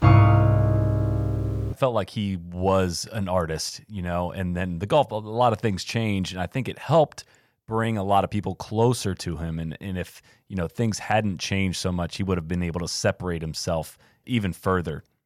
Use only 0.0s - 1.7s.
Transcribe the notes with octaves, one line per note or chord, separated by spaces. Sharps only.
C2 G#2 E4 F5 C#6 D#6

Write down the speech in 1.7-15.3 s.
felt like he was an artist, you know, and then the golf, a lot of things changed, and I think it helped bring a lot of people closer to him. And, and if, you know, things hadn't changed so much, he would have been able to separate himself even further.